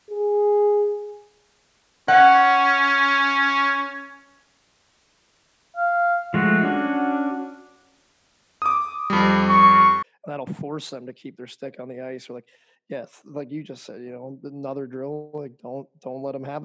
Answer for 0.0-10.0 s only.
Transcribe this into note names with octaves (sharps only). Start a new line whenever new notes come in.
G#4
C#4 F#5
F5
F3 G#3 A3 F#4
C#4 D4 F#4
D6 D#6
F2 G3
C#6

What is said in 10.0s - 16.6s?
and that'll force them to keep their stick on the ice. Or like, yes, like you just said, you know, another drill, like don't don't let them have